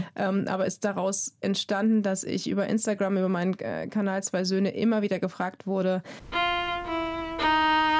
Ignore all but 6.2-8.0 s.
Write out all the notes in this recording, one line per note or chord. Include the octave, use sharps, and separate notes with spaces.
F4
E4
D#4